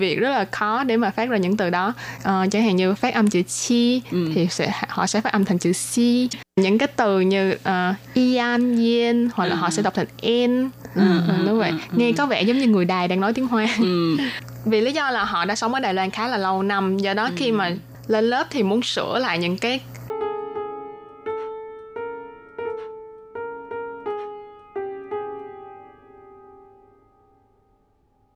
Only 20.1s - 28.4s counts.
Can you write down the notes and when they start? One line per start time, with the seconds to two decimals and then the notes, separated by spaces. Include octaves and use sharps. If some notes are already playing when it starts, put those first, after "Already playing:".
Already playing: G#4 A4
20.21 G#4
20.55 G#4
21.26 A4
21.96 A#4
22.58 A#4
22.65 A4
23.35 A#4
23.71 A#4
24.06 G#4
24.76 G4
25.11 G#4